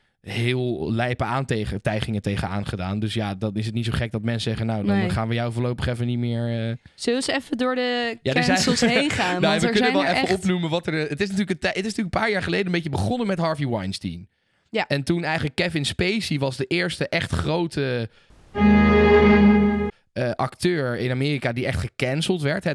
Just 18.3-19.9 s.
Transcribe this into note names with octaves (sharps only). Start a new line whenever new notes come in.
D#2 G#3 G#4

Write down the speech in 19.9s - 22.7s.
eh, acteur in Amerika die echt gecanceld werd. Hè.